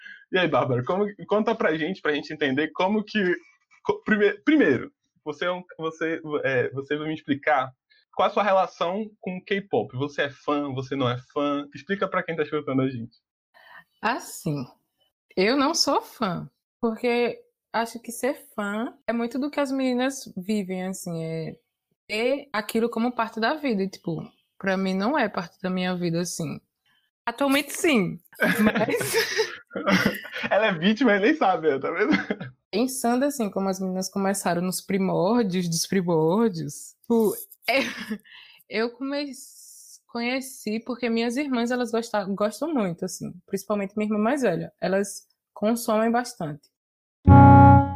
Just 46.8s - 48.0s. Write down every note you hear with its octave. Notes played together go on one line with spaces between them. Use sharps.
F#2 B2 C#4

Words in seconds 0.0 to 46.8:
E aí, Bárbara, como, conta pra gente, pra gente entender como que. Primeiro, primeiro você, é você, é, você vai me explicar qual a sua relação com K-pop. Você é fã, você não é fã? Explica pra quem tá escutando a gente. Assim, eu não sou fã, porque acho que ser fã é muito do que as meninas vivem, assim, é ter aquilo como parte da vida. E, tipo, pra mim não é parte da minha vida, assim. Atualmente sim, mas. Ela é vítima e nem sabe, tá vendo? Pensando assim, como as meninas começaram nos primórdios dos primórdios, tipo, eu comecei conheci porque minhas irmãs elas gostam, gostam muito assim, principalmente minha irmã mais velha. Elas consomem bastante.